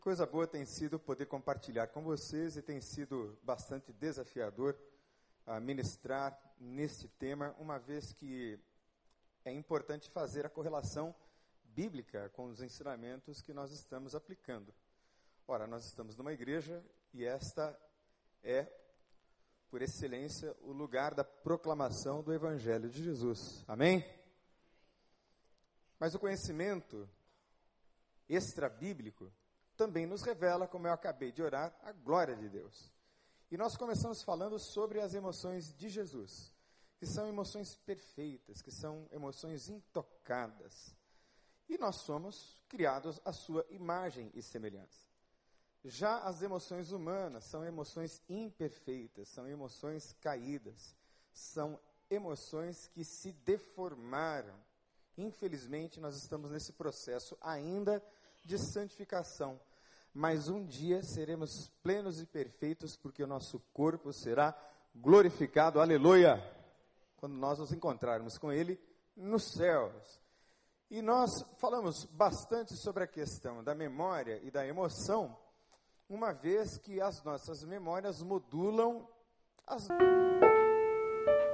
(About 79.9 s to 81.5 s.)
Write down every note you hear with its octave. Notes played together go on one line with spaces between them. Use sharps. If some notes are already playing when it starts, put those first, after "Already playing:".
Already playing: F4
F#4
A4
D5